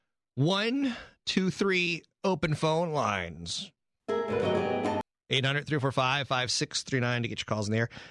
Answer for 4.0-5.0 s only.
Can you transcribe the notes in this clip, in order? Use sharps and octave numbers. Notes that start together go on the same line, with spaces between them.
G#4 A#4 E5
D2 B2 B4
F#3 G4 D5 D#5
B3 G4 G#4
F#2 E4 G4 D#5 A5